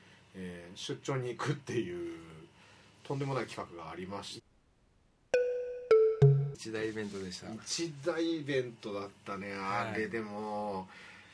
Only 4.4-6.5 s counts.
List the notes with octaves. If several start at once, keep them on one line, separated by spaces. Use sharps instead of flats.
B4
A4
C#3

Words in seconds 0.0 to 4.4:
えー出張に行くっていうとんでもない企画がありまして。